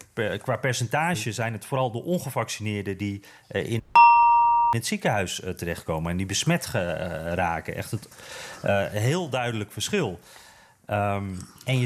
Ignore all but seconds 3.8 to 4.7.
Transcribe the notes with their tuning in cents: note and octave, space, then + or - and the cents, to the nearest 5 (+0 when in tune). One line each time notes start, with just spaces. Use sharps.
A#5 +20 D6 +0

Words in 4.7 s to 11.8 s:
het ziekenhuis eh, terechtkomen en die besmet eh, raken. Echt het eh, heel duidelijk verschil. Ehm, en je